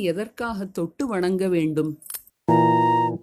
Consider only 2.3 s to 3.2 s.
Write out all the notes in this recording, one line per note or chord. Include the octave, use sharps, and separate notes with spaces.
A#2 E3 A#5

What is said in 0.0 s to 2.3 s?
எதற்காக தொட்டு வணங்க வேண்டும்?